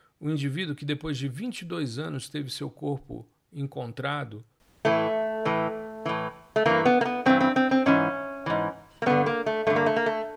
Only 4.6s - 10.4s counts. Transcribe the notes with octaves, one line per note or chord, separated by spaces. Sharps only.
A2 E3 A3
A2 E3
A2 E3
A3
G2 E3 A#3
B3
A#3
B3
G2 E3 C4
C4
C4
C4
G#2 E3 C#4
G#2 E3
A#3
G2 D3 B3
A#3
A3
G2 D3 A3
A#3
A3
A#3
A3